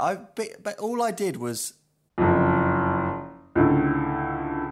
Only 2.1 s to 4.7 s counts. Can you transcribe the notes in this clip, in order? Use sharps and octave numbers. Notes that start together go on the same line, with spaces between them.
F#1 F2
C#2 A2 D3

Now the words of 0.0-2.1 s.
I but, but all I did was